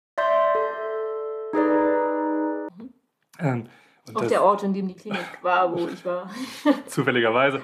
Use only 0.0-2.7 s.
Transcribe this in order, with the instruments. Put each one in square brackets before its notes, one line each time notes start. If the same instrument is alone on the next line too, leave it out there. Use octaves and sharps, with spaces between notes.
[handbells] D5 E5 C6 G6
A4
D#4 G#4 B4 D5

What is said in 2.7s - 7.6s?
Mhm. Ähm, und auch der Ort, in dem die Klinik war, wo ich war. Zufälligerweise.